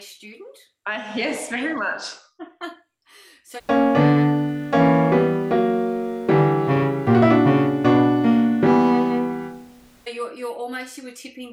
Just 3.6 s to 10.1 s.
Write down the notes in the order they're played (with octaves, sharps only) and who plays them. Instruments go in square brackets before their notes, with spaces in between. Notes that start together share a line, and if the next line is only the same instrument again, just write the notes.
[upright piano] A#3 C#4
[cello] D3 [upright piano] B3 D4
[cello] E3 [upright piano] A#3 C#4
[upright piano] G3 B3
F#3 A#3
[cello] D3 [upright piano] E3 G3
[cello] C#3
[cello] A#2 [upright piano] G4
[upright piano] F#4
E4
D4 F#4
[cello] C#3
[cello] B2 [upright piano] D4 F#4
[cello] A#3
[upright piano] E3 G3 [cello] B3